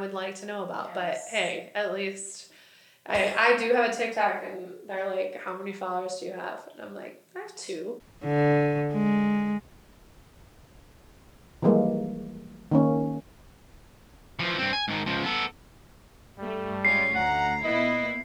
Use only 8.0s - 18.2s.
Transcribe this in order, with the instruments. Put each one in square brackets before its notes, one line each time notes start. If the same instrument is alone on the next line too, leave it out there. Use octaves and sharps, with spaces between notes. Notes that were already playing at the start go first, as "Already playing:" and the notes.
[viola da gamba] D3
G#3
[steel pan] E3 F3 G3 G#3 A#3
D#3 A#3 C#4
[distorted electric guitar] E3 F3
G2 C4
G#5
G#2 D#3
C#2 F3
B3 A4
[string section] G2 A3 [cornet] G3
[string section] G#3 C#4 F4 [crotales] C7
[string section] D2 A#5 [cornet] F#5
[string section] A#2 B3 E4 [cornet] D#5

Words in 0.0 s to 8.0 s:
would like to know about. Yes. But hey, at least I, I do have a TikTok and they're like, How many followers do you have? And I'm like, I have two.